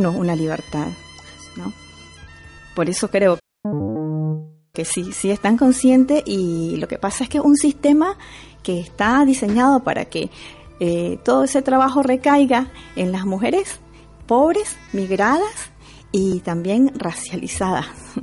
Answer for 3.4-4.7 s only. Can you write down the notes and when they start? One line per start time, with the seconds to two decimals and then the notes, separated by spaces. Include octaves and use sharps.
3.65 G#3
3.72 D3
3.80 G2
3.88 A2
3.96 D#3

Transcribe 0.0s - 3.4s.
no es una libertad, ¿no? Por eso creo